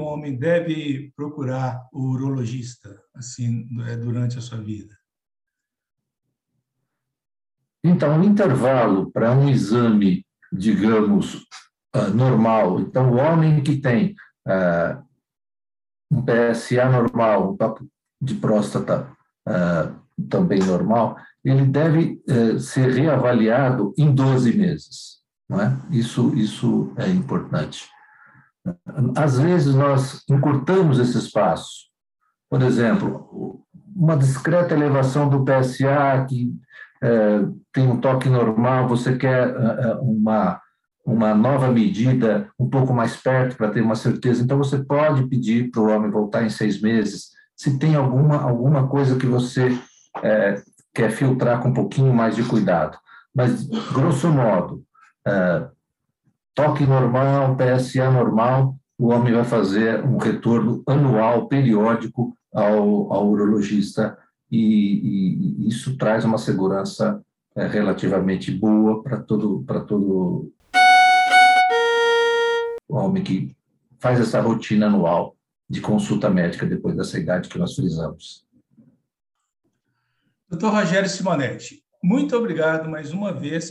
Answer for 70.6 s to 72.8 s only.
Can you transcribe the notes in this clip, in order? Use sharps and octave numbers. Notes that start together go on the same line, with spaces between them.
F#5
F#5
A#4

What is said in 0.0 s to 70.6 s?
homem deve procurar o urologista assim é, durante a sua vida? Então, o intervalo para um exame, digamos, ah, normal. Então, o homem que tem uh, um PSA normal, um toque de próstata uh, também normal, ele deve eh, ser reavaliado em 12 meses. Não é? isso, isso é importante. Às vezes nós encurtamos esse espaço. Por exemplo, uma discreta elevação do PSA que eh, tem um toque normal, você quer eh, uma, uma nova medida um pouco mais perto para ter uma certeza, então você pode pedir para o homem voltar em seis meses, se tem alguma, alguma coisa que você é, quer filtrar com um pouquinho mais de cuidado. Mas, grosso modo, é, toque normal, PSA normal, o homem vai fazer um retorno anual, periódico, ao, ao urologista, e, e, isso traz uma segurança é, relativamente boa para todo, todo